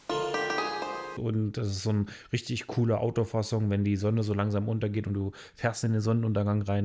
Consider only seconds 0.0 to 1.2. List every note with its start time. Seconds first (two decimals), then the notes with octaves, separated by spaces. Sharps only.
0.09 D3 F3 A#3 F4
0.34 G4
0.50 G4
0.58 G#4
0.82 C5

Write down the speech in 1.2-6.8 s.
Und das ist so ein richtig cooler Autofahrsong, wenn die Sonne so langsam untergeht und du fährst in den Sonnenuntergang rein.